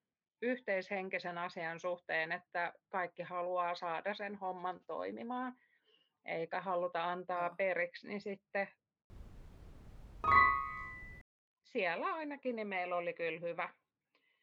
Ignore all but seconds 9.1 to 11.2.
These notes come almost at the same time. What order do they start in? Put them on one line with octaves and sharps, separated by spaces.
D#6 C#6 B6 C6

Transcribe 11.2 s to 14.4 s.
siellä ainakin niin meillä oli kyllä hyvä,